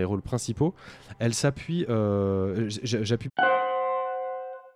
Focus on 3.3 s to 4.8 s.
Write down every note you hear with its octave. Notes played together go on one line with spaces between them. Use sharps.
C5 F#5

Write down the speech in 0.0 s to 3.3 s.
rôles principaux. Elle s'appuie, euh, j'appuie